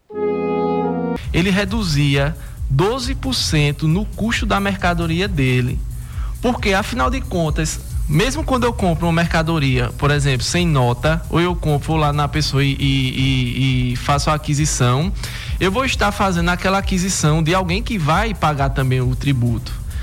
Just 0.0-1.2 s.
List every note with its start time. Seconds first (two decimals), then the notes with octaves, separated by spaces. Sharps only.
0.11 F2 F3 G#3 B3 G#4
0.82 A#3 A#4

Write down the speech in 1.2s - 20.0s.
ele reduzia 12% no custo da mercadoria dele. Porque, afinal de contas, mesmo quando eu compro uma mercadoria, por exemplo, sem nota, ou eu compro lá na pessoa e, e, e, faço a aquisição, eu vou estar fazendo aquela aquisição de alguém que vai pagar também o tributo.